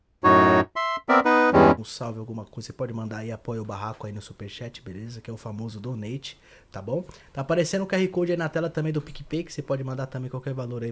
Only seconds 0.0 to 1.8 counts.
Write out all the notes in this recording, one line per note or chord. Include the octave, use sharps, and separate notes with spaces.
F#2 A2 D#4 F#4 C#5
E5 C6
B3 C4 A#4 D5 E5
B3 D#4 B4
E2 G2 E3 G3 G#3 C#4